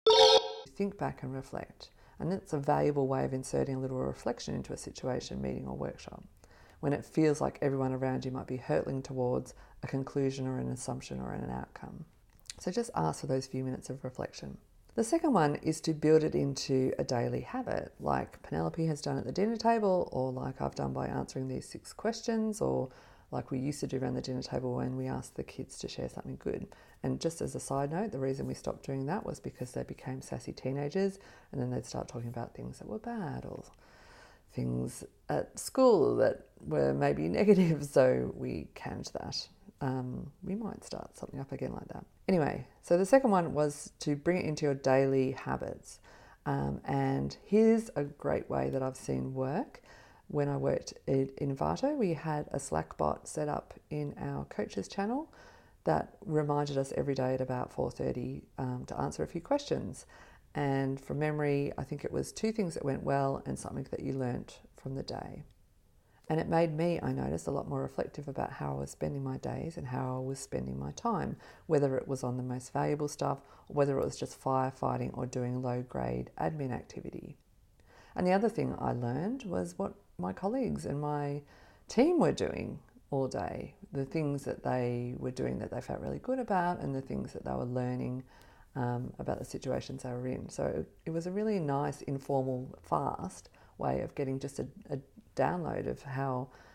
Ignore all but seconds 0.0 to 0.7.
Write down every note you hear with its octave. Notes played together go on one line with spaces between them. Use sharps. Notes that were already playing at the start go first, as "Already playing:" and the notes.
A4 C5 F#5 G#5 A#5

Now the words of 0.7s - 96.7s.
think back and reflect. And it's a valuable way of inserting a little reflection into a situation, meeting, or workshop when it feels like everyone around you might be hurtling towards a conclusion or an assumption or an outcome. So just ask for those few minutes of reflection. The second one is to build it into a daily habit, like Penelope has done at the dinner table, or like I've done by answering these six questions, or like we used to do around the dinner table when we asked the kids to share something good. And just as a side note, the reason we stopped doing that was because they became sassy teenagers and then they'd start talking about things that were bad or things at school that were maybe negative, so we canned that. Um, we might start something up again like that. Anyway, so the second one was to bring it into your daily habits. Um, and here's a great way that I've seen work. When I worked in Envato, we had a Slack bot set up in our coaches channel that reminded us every day at about 4.30 um, to answer a few questions. And from memory, I think it was two things that went well and something that you learnt from the day. And it made me, I noticed, a lot more reflective about how I was spending my days and how I was spending my time, whether it was on the most valuable stuff or whether it was just firefighting or doing low grade admin activity. And the other thing I learned was what my colleagues and my team were doing all day, the things that they were doing that they felt really good about, and the things that they were learning um, about the situations they were in. So it was a really nice, informal, fast way of getting just a, a download of how